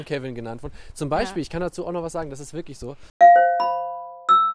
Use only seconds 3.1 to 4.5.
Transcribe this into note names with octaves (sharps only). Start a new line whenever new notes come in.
F5
C5
B5
E6